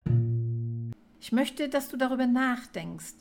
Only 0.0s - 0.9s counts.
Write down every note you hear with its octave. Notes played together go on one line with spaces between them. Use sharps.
A#2 A#3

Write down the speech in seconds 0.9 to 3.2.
Ich möchte, dass du darüber nachdenkst.